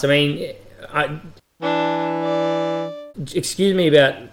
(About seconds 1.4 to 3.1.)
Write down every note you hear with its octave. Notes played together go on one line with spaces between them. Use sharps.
E3 D4
D5